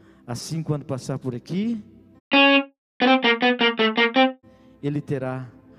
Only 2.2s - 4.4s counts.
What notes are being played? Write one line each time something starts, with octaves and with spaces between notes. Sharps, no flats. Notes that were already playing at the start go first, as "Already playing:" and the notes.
C#4
B3
C4
A#3
B3
A#3
A3
A#3
C4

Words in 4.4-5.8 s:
ele terá